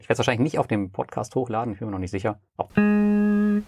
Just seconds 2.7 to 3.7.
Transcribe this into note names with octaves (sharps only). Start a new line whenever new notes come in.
G#3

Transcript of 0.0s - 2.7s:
Ich werde es wahrscheinlich nicht auf dem Podcast hochladen. Ich bin mir noch nicht sicher, ob